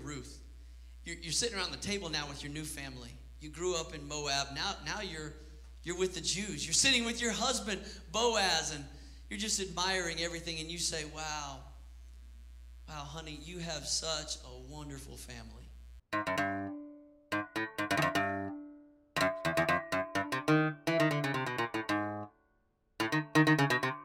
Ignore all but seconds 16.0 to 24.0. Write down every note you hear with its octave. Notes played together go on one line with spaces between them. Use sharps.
G#2
F#2
G2
G#2
A2
G#2
G2
E2
F2
G2
F2
F#2
E2
E2
F2
F#2
G2
C3
D#3
E3
D#3
D3
C#3
C3
B2
A#2
A2
G#2
A2
D#3
D#3
D#3
C#3
B2
C3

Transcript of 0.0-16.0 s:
Ruth? You're, you're sitting around the table now with your new family. You grew up in Moab. Now now you're you're with the Jews. You're sitting with your husband Boaz, and you're just admiring everything. And you say, "Wow, wow, honey, you have such a wonderful family.